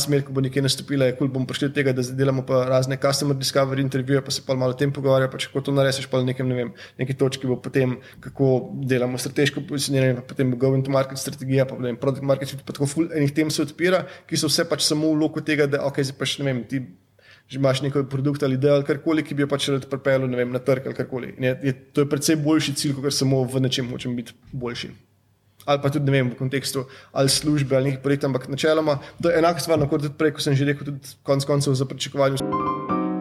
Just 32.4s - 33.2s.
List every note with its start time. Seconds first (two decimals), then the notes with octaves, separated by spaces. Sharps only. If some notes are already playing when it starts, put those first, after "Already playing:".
Already playing: D3 G3 C4 D#4
32.52 C6
32.60 D6
32.66 C6
32.89 F#3 C4 D#4 D6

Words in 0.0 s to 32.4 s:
smer, ko bo nekaj nastopila, je kul, cool, bom prišel do tega, da delamo pa razne customer discovery intervjuje, pa se pa malo o tem pogovarja, pa če to naresiš, pa na nekem, ne vem, neki točki bo potem, kako delamo strateško pozicioniranje, pa potem go into market strategija, pa potem product market, pa tako ful enih tem se odpira, ki so vse pač samo v loku tega, da ok, zdaj pač ne vem, ti že imaš neki produkt ali ali karkoli, ki bi jo pač rad pripeljal na trg ali karkoli. Je, je, to je predvsej boljši cilj, kot samo v nečem hočem biti boljši ali pa tudi vem, v kontekstu ali službe ali nekih projektov, ampak načeloma to je enako stvar, kot tudi prej, ko sem že rekel, tudi konec koncev za pričakovanje